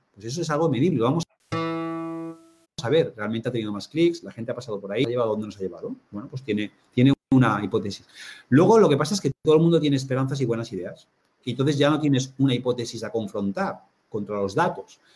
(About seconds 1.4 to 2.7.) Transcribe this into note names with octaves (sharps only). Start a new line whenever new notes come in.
E3